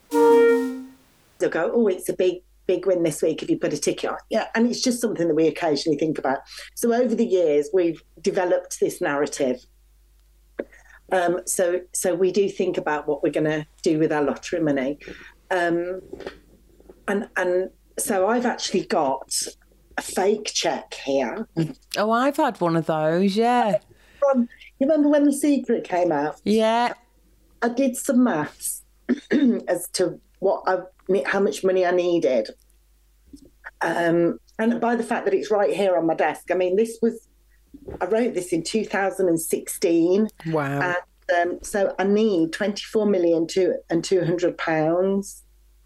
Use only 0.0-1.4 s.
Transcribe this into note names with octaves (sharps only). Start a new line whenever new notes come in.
D4 A#4
C4
C4